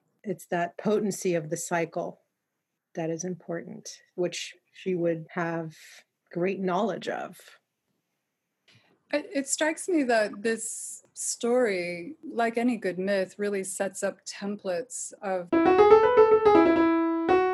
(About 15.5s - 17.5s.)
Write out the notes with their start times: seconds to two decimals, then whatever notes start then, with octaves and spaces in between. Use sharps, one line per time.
15.53 E4
15.66 F#4
15.78 G#4
15.91 A4
16.03 B4
16.17 A4
16.31 A4
16.45 G#4
16.55 E4
16.65 E4
16.76 E4
17.29 F#4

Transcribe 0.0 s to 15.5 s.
it's that potency of the cycle that is important, which she would have great knowledge of. It strikes me that this story, like any good myth, really sets up templates of